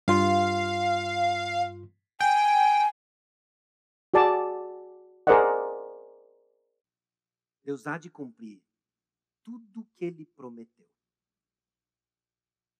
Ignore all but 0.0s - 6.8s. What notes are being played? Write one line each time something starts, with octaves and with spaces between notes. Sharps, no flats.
G2 F4 F5 C6
G5 G#5 G6
F#4 G#4 D5 A5
G#4 A#4 C5 D5 D#5 F#5